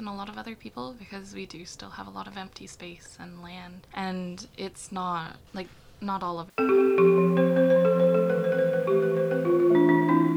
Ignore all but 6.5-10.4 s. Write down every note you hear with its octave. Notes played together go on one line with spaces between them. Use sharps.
C4 A4
G4
C4
F3 G4
F3
C4 C5
C4 C5
C5
F3
A4
F3 C5
A3 A4
B4
E3
C5
C4 B4
C5
E3 B4
A3 G4
B4
E3
C5
C4 B4
E3 F4
F4
A3 D4
E3 D4
C4 E4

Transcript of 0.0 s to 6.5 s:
than a lot of other people because we do still have a lot of empty space and land. And it's not like not all of